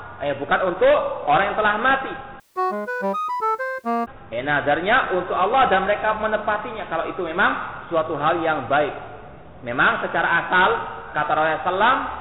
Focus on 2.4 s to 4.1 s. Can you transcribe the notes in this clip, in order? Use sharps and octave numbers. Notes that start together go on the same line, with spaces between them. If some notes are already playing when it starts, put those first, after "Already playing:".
F#4
G#3
B4
G3
D#6
B5
A4
C5
A#3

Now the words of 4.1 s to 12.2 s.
Eh, nazarnya untuk Allah dan mereka menepatinya kalau itu memang suatu hal yang baik. Memang secara asal kata Rasulullah